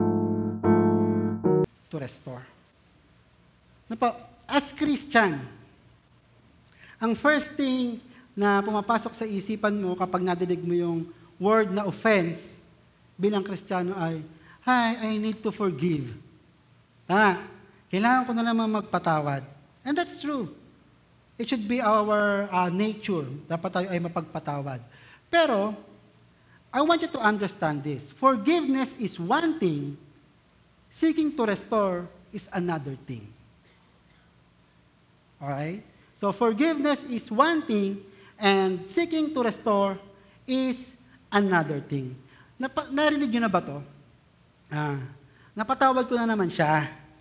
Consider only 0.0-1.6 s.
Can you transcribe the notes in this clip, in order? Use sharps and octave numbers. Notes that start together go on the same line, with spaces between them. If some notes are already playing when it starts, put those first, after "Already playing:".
Already playing: G#2 F3 A3
G#2 F3 A3
D#3 F#3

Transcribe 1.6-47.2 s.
to restore. Ano po, as Christian, ang first thing na pumapasok sa isipan mo kapag nadidig mo yung word na offense bilang Kristiyano ay, Hi, I need to forgive. Tama. Kailangan ko na naman magpatawad. And that's true. It should be our uh, nature. Dapat tayo ay mapagpatawad. Pero, I want you to understand this. Forgiveness is one thing, seeking to restore is another thing. Okay? So forgiveness is one thing, and seeking to restore is another thing. Napa- narinig nyo na ba to? Ah, napatawad ko na naman siya.